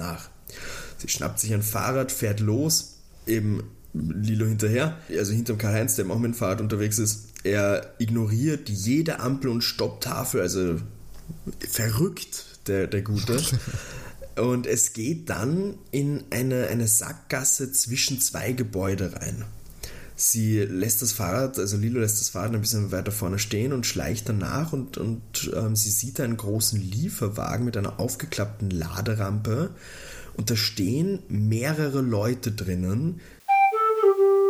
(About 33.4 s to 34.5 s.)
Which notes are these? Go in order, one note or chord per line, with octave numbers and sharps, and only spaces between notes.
G5
A4
A4
G4
G4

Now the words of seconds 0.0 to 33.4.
nach. Sie schnappt sich ein Fahrrad, fährt los, eben Lilo hinterher, also hinterm Karl-Heinz, der auch mit dem Fahrrad unterwegs ist. Er ignoriert jede Ampel- und Stopptafel, also verrückt, der, der Gute. Und es geht dann in eine, eine Sackgasse zwischen zwei Gebäude rein. Sie lässt das Fahrrad, also Lilo lässt das Fahrrad ein bisschen weiter vorne stehen und schleicht danach und, und ähm, sie sieht einen großen Lieferwagen mit einer aufgeklappten Laderampe und da stehen mehrere Leute drinnen,